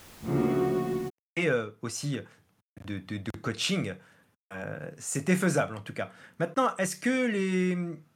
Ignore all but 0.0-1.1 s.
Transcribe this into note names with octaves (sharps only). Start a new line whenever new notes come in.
D2 C#3 F3 A#3 F#4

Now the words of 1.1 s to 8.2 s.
et euh, aussi de, de- coaching, c'était faisable en tout cas. Maintenant, est-ce que les.